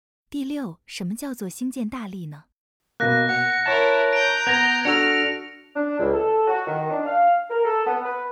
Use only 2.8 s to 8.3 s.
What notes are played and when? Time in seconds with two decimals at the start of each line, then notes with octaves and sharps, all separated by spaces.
3.00 B2 A#3 F#6 A#6
3.29 F#5 C#7
3.66 E4 A#4 C#5 A5
4.13 A#5 G6 D7
4.47 B3 G#6 A#6 F7
4.85 D4 F#4 A4 F6 C#7
5.76 D4
5.98 C#2
6.14 A4
6.47 F#4
6.66 D#3
6.90 D4
7.06 F5
7.49 A#4
7.65 A4
7.87 B3
8.05 B4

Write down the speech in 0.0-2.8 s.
第六，什么叫做兴建大利呢？